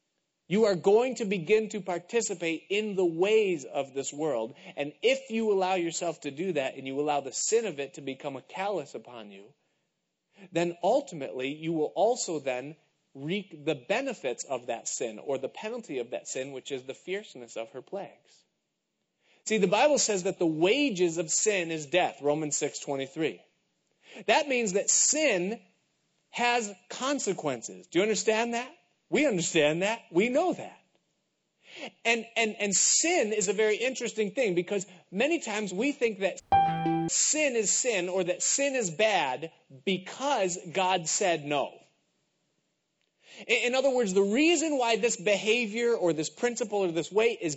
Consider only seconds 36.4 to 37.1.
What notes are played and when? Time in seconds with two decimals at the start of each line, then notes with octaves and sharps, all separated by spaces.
36.52 E3 G5
36.68 E3
36.86 E4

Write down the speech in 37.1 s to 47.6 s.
sin is sin or that sin is bad because God said no. In other words, the reason why this behavior or this principle or this way is